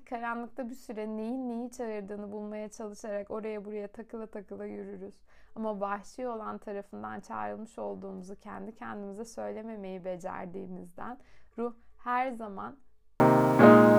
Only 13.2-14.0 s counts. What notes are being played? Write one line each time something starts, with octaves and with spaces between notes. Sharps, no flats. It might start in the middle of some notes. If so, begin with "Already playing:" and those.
Already playing: C3 D#3 A#3
A#2 G#3 D#4